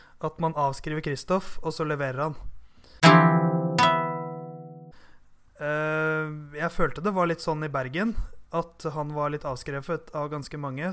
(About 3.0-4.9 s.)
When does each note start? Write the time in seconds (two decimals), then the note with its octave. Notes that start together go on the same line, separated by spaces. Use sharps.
3.03 D3 E3 F3 C4 E4 G4
3.78 B3 E5